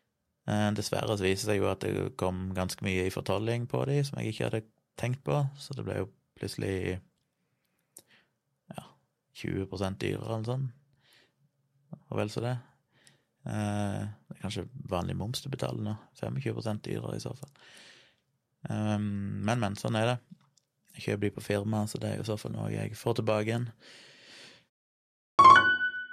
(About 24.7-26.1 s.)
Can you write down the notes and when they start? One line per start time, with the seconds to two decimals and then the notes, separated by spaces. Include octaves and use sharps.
25.39 C#6
25.44 C6
25.50 C#6
25.56 F#6